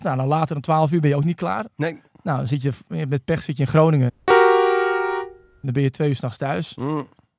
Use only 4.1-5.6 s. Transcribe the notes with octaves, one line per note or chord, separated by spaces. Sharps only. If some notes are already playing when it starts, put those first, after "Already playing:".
F#4 G4 A#4